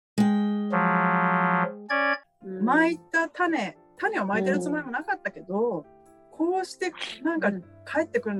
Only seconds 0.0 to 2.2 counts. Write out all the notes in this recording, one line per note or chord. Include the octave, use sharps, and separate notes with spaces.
G#3 G5
F3 F#3
C#4 D5 G#6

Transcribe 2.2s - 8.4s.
巻いた種、種を巻いてるつもりもなかったけど、こうしてなん。か帰ってくるん。